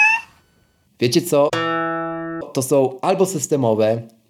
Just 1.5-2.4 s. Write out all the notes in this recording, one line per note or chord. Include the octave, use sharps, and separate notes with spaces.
E3